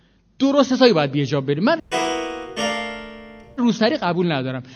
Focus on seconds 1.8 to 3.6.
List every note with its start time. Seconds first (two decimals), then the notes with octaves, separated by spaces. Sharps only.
1.92 A#3 B3 E4 F#4 B4
2.57 A3 D4 A#4 F5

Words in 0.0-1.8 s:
درست حسابی باید بی اجاب بری. من